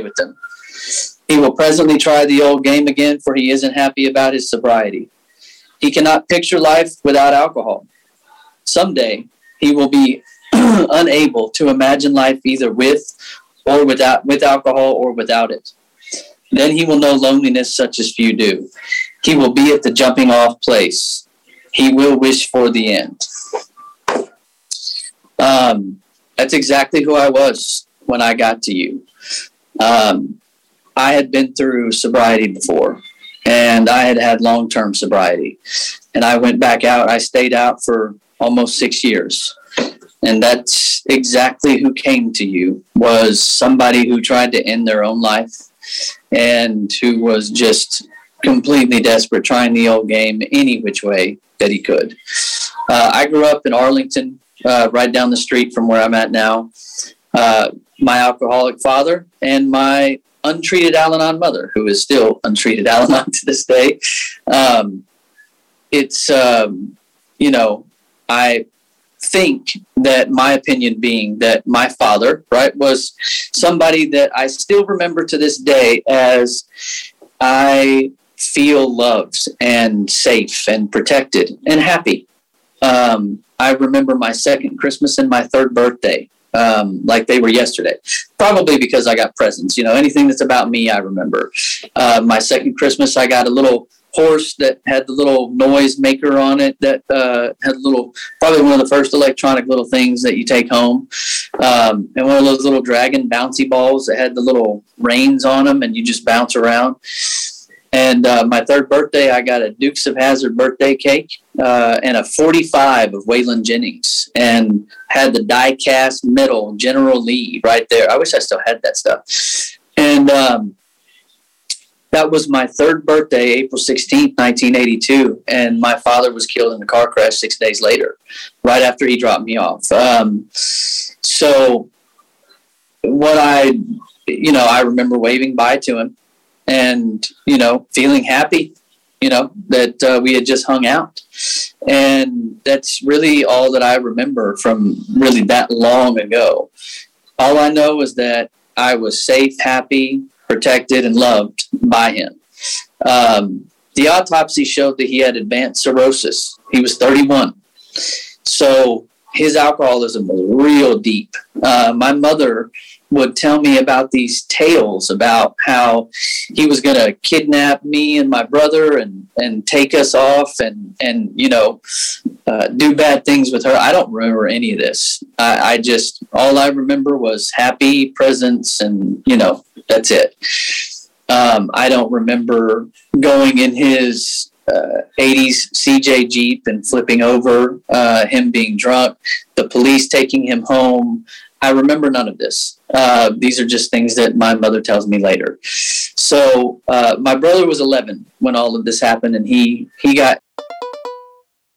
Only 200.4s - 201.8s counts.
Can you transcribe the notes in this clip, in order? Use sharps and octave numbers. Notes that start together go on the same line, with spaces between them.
D5
F5
B4
D5
B4